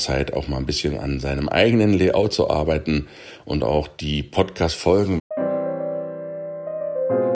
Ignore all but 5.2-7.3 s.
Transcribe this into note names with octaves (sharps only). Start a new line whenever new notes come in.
D#5
E3 G3 C4 D5
D5
C#5
D5
D#5
D5
C5
B2 G#3 C4 F4 G#4 C5